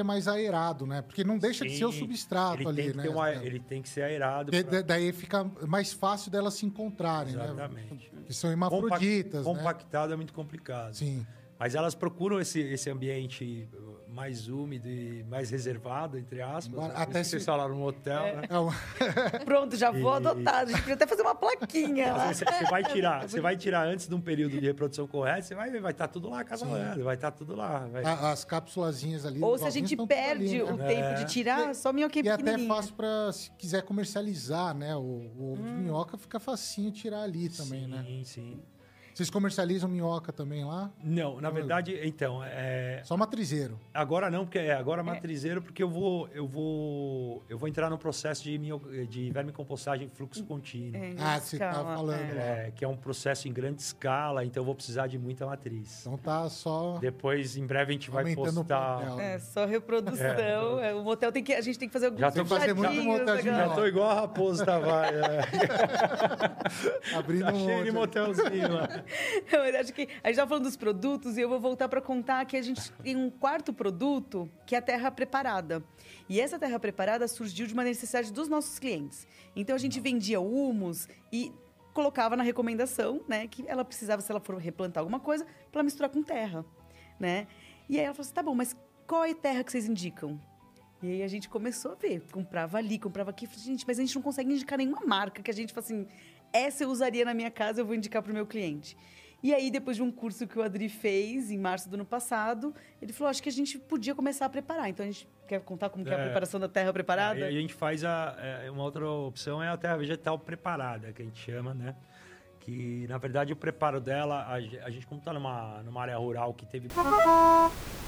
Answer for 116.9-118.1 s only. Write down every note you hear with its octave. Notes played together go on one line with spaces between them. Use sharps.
F4
C#4
G#4
E5
E4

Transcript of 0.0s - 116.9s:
é mais aerado, né? Porque não deixa Sim, de ser o substrato ali, né? Uma, ele tem que ser aerado. Pra... Daí fica mais fácil delas se encontrarem, Exatamente. né? Que são hermafroditas. Compact, né? Compactado é muito complicado. Sim. Mas elas procuram esse, esse ambiente mais úmido e mais reservado, entre aspas. Né? Até se... vocês falaram no hotel, é. né? Pronto, já vou e... adotar. A gente podia até fazer uma plaquinha lá. Você, vai tirar, você vai tirar antes de um período de reprodução correto, você vai ver, vai estar tá tudo lá acasalando, vai estar tá tudo lá. Vai... As cápsulazinhas ali. Ou se a gente perde ali, né? o tempo é. de tirar, só minhoquinha E é até fácil para, se quiser comercializar, né? O, o ovo hum. de minhoca fica facinho tirar ali também, sim, né? Sim, sim. Vocês comercializam minhoca também lá? Não, na verdade, então, é... Só matrizeiro. Agora não, porque é agora é. matrizeiro porque eu vou eu vou eu vou entrar no processo de de vermicompostagem fluxo contínuo. É, ah, você tá falando. É. é, que é um processo em grande escala, então eu vou precisar de muita matriz. Então tá só Depois em breve a gente vai postar. É, só reprodução. É. O motel tem que a gente tem que fazer alguns Já tô fazer muito motel de Já tô igual a Raposo Tavares. Abrindo tá um cheio de motelzinho lá. Eu acho que a gente estava falando dos produtos e eu vou voltar para contar que a gente tem um quarto produto que é a terra preparada. E essa terra preparada surgiu de uma necessidade dos nossos clientes. Então a gente vendia humus e colocava na recomendação, né, que ela precisava, se ela for replantar alguma coisa, para misturar com terra, né? E aí ela falou assim: tá bom, mas qual é a terra que vocês indicam? E aí a gente começou a ver, comprava ali, comprava aqui, gente, mas a gente não consegue indicar nenhuma marca que a gente fala assim, essa eu usaria na minha casa, eu vou indicar para o meu cliente. E aí, depois de um curso que o Adri fez em março do ano passado, ele falou: acho que a gente podia começar a preparar. Então a gente quer contar como é, é a preparação da terra preparada? a gente faz a. É, uma outra opção é a terra vegetal preparada, que a gente chama, né? Que na verdade o preparo dela, a, a gente, como está numa, numa área rural que teve